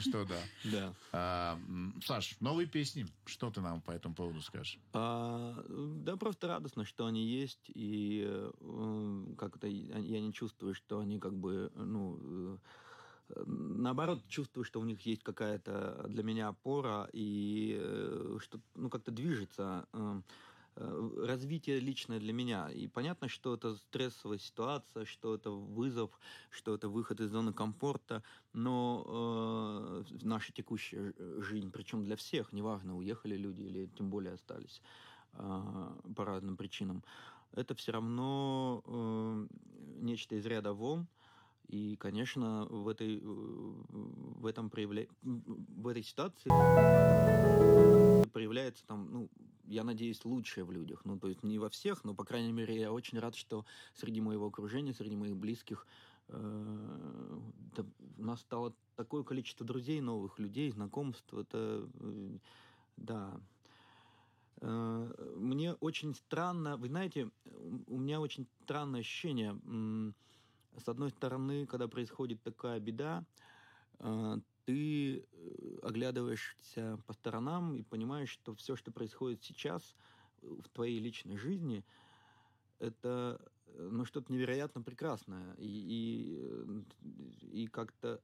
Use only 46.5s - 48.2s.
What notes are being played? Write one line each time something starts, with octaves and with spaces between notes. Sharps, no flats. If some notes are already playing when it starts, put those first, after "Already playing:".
Already playing: F#1 E2 B2 G#5 B5
F#5
A3 E5
D5
B1
A4
B2 G#4
E4
F#3 E4
E4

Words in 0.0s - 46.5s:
что да. Да. А, Саш, новые песни. Что ты нам по этому поводу скажешь? А, да, просто радостно, что они есть, и э, как-то я не чувствую, что они как бы, ну, э, наоборот, чувствую, что у них есть какая-то для меня опора, и э, что, ну, как-то движется развитие личное для меня. И понятно, что это стрессовая ситуация, что это вызов, что это выход из зоны комфорта, но э, наша текущая жизнь, причем для всех, неважно, уехали люди или тем более остались э, по разным причинам, это все равно э, нечто из ряда вон. И, конечно, в этой, э, в этом проявля... в этой ситуации